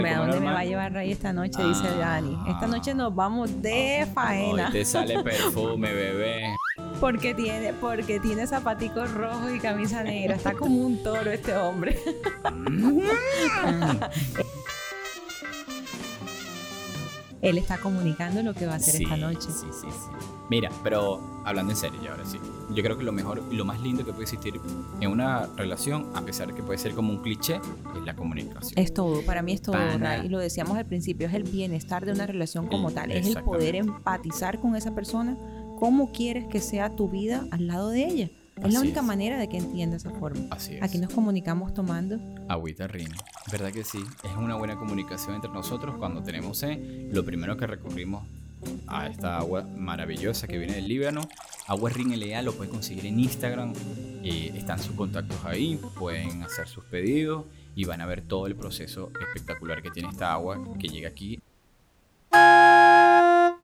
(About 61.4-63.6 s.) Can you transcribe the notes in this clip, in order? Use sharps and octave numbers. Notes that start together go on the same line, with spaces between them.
F4 G#5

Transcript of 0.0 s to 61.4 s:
Hombre, al ¿a dónde me va a llevar Ray esta noche? Dice Ah. Dani. Esta noche nos vamos de faena. Hoy te sale perfume, bebé. Porque tiene, porque tiene zapaticos rojos y camisa negra. Está como un toro este hombre. Él está comunicando lo que va a hacer Sí, esta noche. Sí, sí, sí. Mira, pero hablando en serio, ya ahora sí. Yo creo que lo mejor y lo más lindo que puede existir en una relación, a pesar de que puede ser como un cliché, es la comunicación. Es todo, para mí es todo, Pana. Y lo decíamos al principio, es el bienestar de una relación como tal. Es el poder empatizar con esa persona. ¿Cómo quieres que sea tu vida al lado de ella? Es Así la única es. manera de que entienda esa forma. Así es. Aquí nos comunicamos tomando. Agüita Rini. ¿Verdad que sí? Es una buena comunicación entre nosotros cuando tenemos sed. Lo primero que recurrimos a esta agua maravillosa que viene del Líbano. Agua Rin LA lo pueden conseguir en Instagram. eh, están sus contactos ahí. Pueden hacer sus pedidos y van a ver todo el proceso espectacular que tiene esta agua que llega aquí